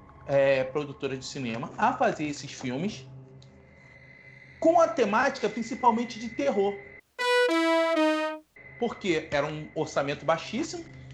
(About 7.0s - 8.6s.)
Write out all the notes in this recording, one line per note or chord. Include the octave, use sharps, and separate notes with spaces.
B4
E4
D#4